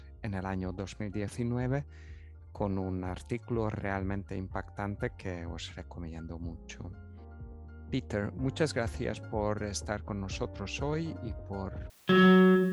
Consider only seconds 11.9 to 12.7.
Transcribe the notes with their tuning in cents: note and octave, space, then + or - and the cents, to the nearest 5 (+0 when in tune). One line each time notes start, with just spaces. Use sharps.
F#3 +10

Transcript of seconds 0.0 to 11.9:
en el año 2019 con un artículo realmente impactante que os recomiendo mucho. Peter, muchas gracias por estar con nosotros hoy y por